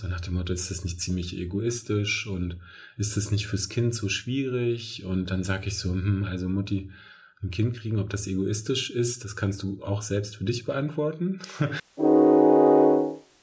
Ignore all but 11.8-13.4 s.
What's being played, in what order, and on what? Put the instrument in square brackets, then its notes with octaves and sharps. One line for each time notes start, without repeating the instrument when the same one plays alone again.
[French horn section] D#3 C#4 D#4 F#4 G#4 B4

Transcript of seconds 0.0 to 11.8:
So nach dem Motto, ist das nicht ziemlich egoistisch und ist das nicht fürs Kind so schwierig? Und dann sage ich so, hm, also Mutti, ein Kind kriegen, ob das egoistisch ist, das kannst du auch selbst für dich beantworten.